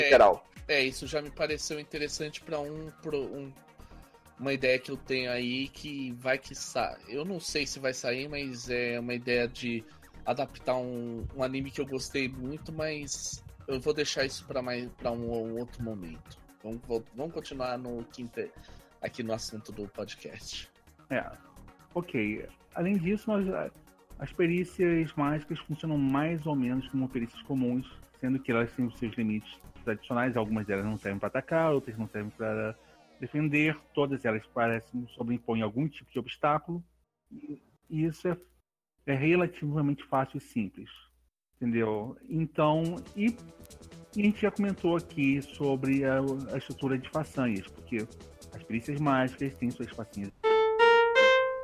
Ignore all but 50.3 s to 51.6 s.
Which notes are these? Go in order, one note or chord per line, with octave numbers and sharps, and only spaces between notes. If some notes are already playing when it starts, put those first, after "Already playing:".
A4
A#4
C5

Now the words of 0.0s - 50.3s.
é, geral. É, isso já me pareceu interessante para um, um uma ideia que eu tenho aí que vai que sa... Eu não sei se vai sair, mas é uma ideia de adaptar um, um anime que eu gostei muito, mas eu vou deixar isso para mais para um, um, outro momento. Vamos, vamos continuar no quinta aqui no assunto do podcast. É. Ok. Além disso, nós, as perícias mágicas funcionam mais ou menos como perícias comuns, sendo que elas têm os seus limites tradicionais. Algumas delas não servem para atacar, outras não servem para defender, todas elas parecem sobrepõem algum tipo de obstáculo, e isso é, é relativamente fácil e simples. Entendeu? Então, e, e, a gente já comentou aqui sobre a, a estrutura de façanhas, porque as perícias mágicas têm suas façanhas